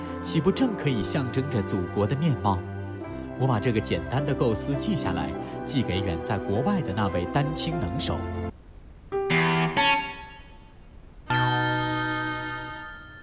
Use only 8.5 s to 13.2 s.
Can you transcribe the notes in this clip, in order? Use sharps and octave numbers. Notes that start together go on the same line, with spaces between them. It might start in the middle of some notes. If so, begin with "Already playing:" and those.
G4
E2
C#4 A5
B2 D#4 A5 F6 A6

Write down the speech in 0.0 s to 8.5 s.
岂不正可以象征着祖国的面貌？我把这个简单的构思记下来，寄给远在国外的那位丹青能手，